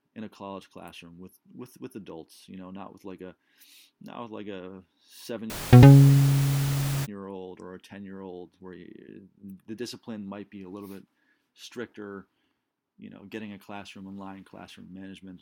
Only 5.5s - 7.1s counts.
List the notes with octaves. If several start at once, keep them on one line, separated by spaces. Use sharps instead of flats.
B2
C#3